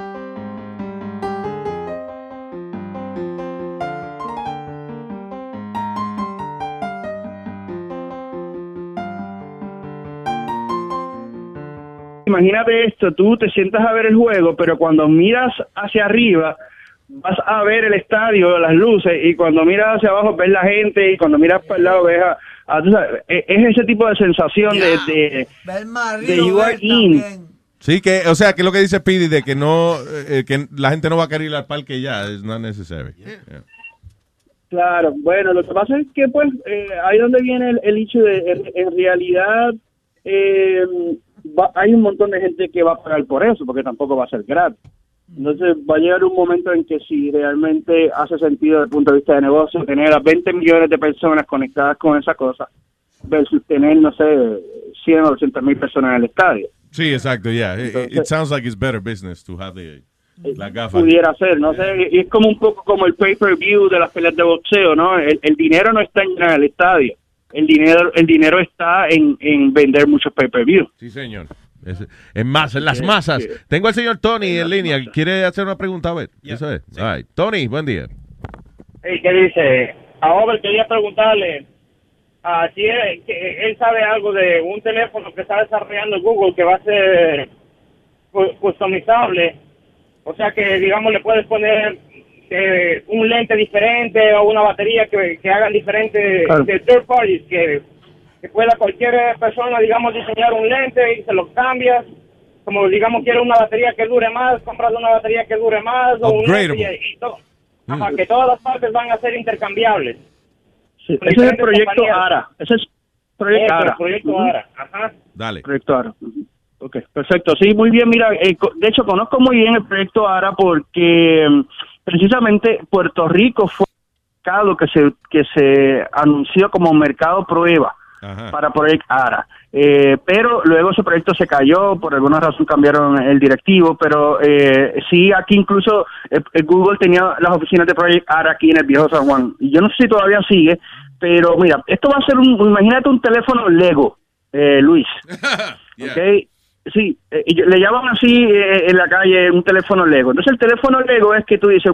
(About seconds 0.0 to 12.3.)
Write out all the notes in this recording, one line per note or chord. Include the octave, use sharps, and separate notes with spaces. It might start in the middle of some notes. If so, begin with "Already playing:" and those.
Already playing: G3 G4
C4
G#2
G#2
G3
G#2
G3 G4
D3 G#4
F2 G#4
C4 D#5
C4
C4
F3
G2
C4
F3
C4
F3
D3 F5
D3
C6
A#3 A#5
G#5
D3 G5
D3
A#3
G3
C4
G#2
G#2 A#5
G#2 C6
G3 C6
D3 A#5
D3 G5
G3 F5
G2 D#5
G2
G2
F3
C4
C4
F3
F3
F3
G2 F5
G3
D3
G3
D3
D3
A#2 G5
A#2 A#5
F3 C6
C4 C6
A#2
F3
D3
D3
D3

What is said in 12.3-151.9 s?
imagínate esto, tú te sientas a ver el juego, pero cuando miras hacia arriba, vas a ver el estadio, las luces, y cuando miras hacia abajo ves la gente, y cuando miras para el lado ves a... a- tú sabes, e- es ese tipo de sensación de, de, you are in. Sí, que, o sea, que lo que dice Pidi de que no, eh, que la gente no va a querer ir al parque ya, es not necessary. Yeah. Claro, bueno, lo que pasa es que pues eh, ahí donde viene el, el hecho de, en, en realidad eh, va- hay un montón de gente que va a pagar por eso, porque tampoco va a ser gratis. Entonces va a llegar un momento en que si realmente hace sentido desde el punto de vista de negocio tener a 20 millones de personas conectadas con esa cosa versus tener, no sé, 100 o 200 mil personas en el estadio. Sí, exacto, yeah. It- sounds like it's better business to have the, la gafa. pudiera ser, no sé, y es como un poco como el pay-per-view de las peleas de boxeo, ¿no? El, el dinero no está en el estadio, el dinero el dinero está en, en vender muchos pay-per-view. Sí, señor. Es, en masa, en las masas. Tengo al señor Tony en línea. ¿Quiere hacer una pregunta? A ver, eso es. All right. Tony, buen día. Hey, ¿Qué dice? A Over quería preguntarle ah, si él, que él sabe algo de un teléfono que está desarrollando Google que va a ser cu- customizable. O sea que, digamos, le puedes poner eh, un lente diferente o una batería que, que hagan diferente Claro. de third parties, que, que pueda cualquier persona, digamos, diseñar un lente y se lo cambias. Como, digamos, quiere una batería que dure más, compras una batería que dure más o un y, y todo. Ajá, que todas las partes van a ser intercambiables. Sí, ese es el proyecto compañías. ARA, ese es proyecto Eso, ARA. proyecto Ujú. ARA. Ajá. Dale. Proyecto ARA. Ok, perfecto. Sí, muy bien. Mira, eh, co- de hecho conozco muy bien el proyecto ARA porque mm, precisamente Puerto Rico fue el mercado que se, que se anunció como mercado prueba para Project ARA. Eh, pero luego ese proyecto se cayó, por alguna razón cambiaron el directivo, pero eh, sí, aquí incluso eh, eh, Google tenía las oficinas de Project ARA aquí en el viejo San Juan. Y yo no sé si todavía sigue, pero mira, esto va a ser un, imagínate un teléfono Lego, eh, Luis. ¿ok? Sí, eh, le llaman así eh, en la calle un teléfono Lego. Entonces el teléfono Lego es que tú dices,